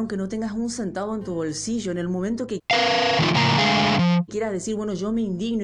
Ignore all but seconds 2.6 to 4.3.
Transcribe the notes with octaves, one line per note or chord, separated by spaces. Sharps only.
A#4 B4 F5
D#3 F3 A3 C#4 D#4 F4
A2 C#3 F3 A#3 A#5
D3 G#3 A3 G#4 F5
F3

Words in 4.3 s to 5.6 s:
quieras decir, bueno, yo me indigno